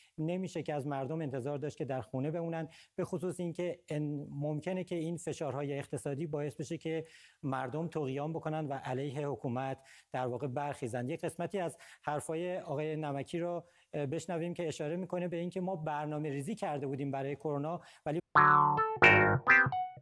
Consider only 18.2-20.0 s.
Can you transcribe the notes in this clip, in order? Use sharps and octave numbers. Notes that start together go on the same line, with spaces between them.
D3 F#3
A4
G#1 G2 F4 F#4 A#4 C5
B3 C4 G4 C5
F#5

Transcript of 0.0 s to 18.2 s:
نمیشه که از مردم انتظار داشت که در خونه بمونن. به خصوص اینکه ممکنه که این فشارهای اقتصادی باعث بشه که مردم توقیان بکنن و علیه حکومت در واقع برخیزند یک قسمتی از حرفای آقای نمکی رو بشنویم که اشاره می‌کنه به اینکه ما برنامه ریزی کرده بودیم برای کرونا ولی